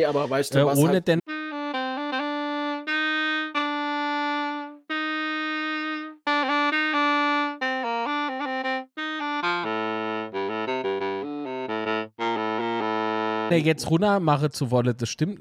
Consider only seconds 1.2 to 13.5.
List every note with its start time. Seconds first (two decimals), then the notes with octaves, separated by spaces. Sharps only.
1.28 D#4
1.52 D4
1.73 C4
1.97 D4
2.12 C4
2.20 D4
2.87 D#4
3.55 D4
4.90 D#4
6.27 D4
6.43 C4
6.49 D4
6.72 D#4
6.93 D4
7.61 C4
7.84 A#3
8.06 D4
8.29 C4
8.40 D4
8.46 C4
8.63 C4
8.97 D#4
9.20 D4
9.42 F3
9.64 A2
10.33 G2
10.49 A2
10.67 C3
10.84 G2
11.00 G2
11.23 D3
11.46 C3
11.68 A2
11.86 A2
12.19 A#2
12.36 A2
12.59 A#2
12.81 A2